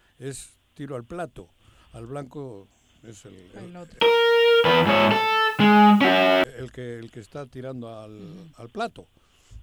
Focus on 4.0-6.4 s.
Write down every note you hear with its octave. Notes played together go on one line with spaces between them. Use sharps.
A#4
E2 B4
G#2 C#5
A4
G#3
C#4 F#4